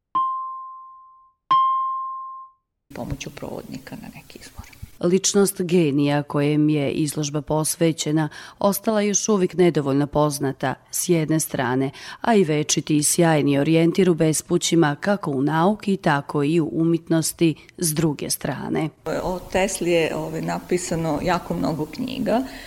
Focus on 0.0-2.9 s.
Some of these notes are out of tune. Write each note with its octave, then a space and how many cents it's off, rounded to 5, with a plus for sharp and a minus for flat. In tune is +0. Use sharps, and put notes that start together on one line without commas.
C6 +5
C6 +15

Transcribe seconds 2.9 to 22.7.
pomoću provodnika na neki izvor. Ličnost genija kojem je izložba posvećena ostala još uvijek nedovoljno poznata s jedne strane, a i večiti i sjajni orijentir u bespućima kako u nauki, tako i u umitnosti s druge strane. O Tesli je ove, napisano jako mnogo knjiga,